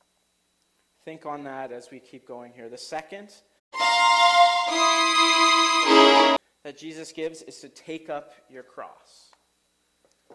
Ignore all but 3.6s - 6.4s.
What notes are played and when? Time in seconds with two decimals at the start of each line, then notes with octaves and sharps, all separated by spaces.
3.76 F5 A#5 C6
4.70 E4 C6 D#6 C7
5.86 A#3 C#4 D#4 E4 G#4 A#4